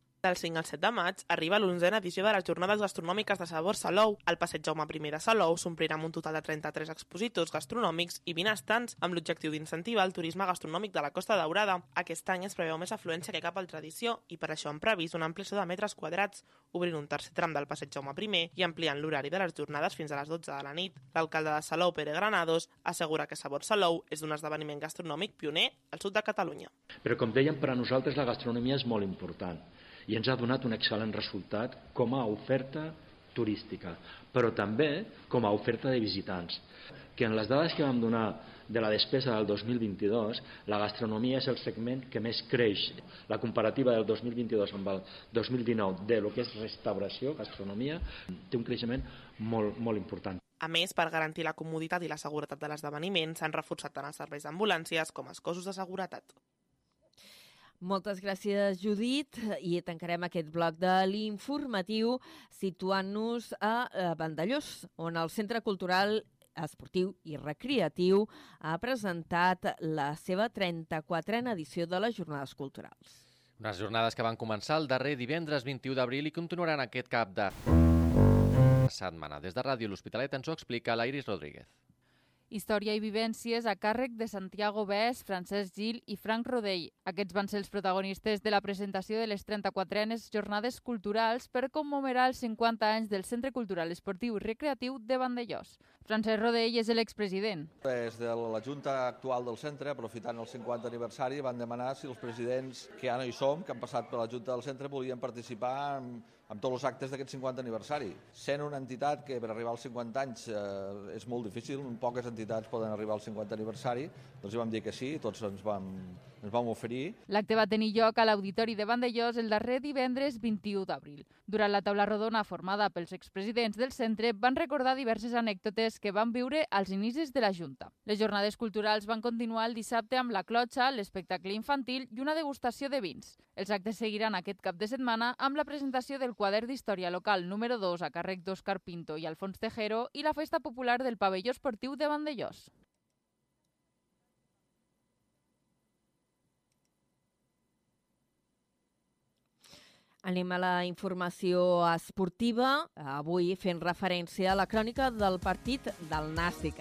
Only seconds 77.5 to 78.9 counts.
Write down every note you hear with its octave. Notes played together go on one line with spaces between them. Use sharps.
E2
G1
C3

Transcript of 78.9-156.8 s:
setmana. Des de Ràdio L'Hospitalet ens ho explica l'Iris Rodríguez. Història i vivències a càrrec de Santiago Bès, Francesc Gil i Frank Rodell. Aquests van ser els protagonistes de la presentació de les 34enes Jornades Culturals per commemorar els 50 anys del Centre Cultural Esportiu i Recreatiu de Vandellós. Francesc Rodell és l'expresident. Des de la Junta actual del centre, aprofitant el 50 aniversari, van demanar si els presidents que no hi som, que han passat per la Junta del centre, volien participar en, en tots els actes d'aquest 50 aniversari. Sent una entitat que per arribar als 50 anys eh, és molt difícil, poques entitats poden arribar al 50 aniversari, doncs hi vam dir que sí, tots ens vam, ens vam oferir. L'acte va tenir lloc a l'Auditori de Vandellós el darrer divendres 21 d'abril. Durant la taula rodona formada pels expresidents del centre van recordar diverses anècdotes que van viure als inicis de la Junta. Les jornades culturals van continuar el dissabte amb la clotxa, l'espectacle infantil i una degustació de vins. Els actes seguiran aquest cap de setmana amb la presentació del quadern d'història local número 2 a càrrec d'Òscar Pinto i Alfons Tejero i la festa popular del pavelló esportiu de Vandellós. Anem a la informació esportiva, avui fent referència a la crònica del partit del Nàstic.